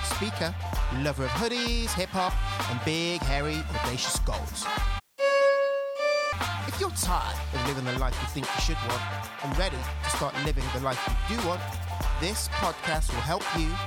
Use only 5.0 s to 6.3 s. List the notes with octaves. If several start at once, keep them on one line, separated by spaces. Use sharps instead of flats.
C#5
D5